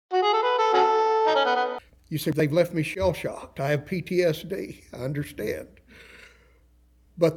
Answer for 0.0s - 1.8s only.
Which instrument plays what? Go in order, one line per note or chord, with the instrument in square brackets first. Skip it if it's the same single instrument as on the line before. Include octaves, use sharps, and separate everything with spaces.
[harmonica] F#4
G#4
A4
B4
A4
C#4 F#4 A4
D#4
C#4
B3
B3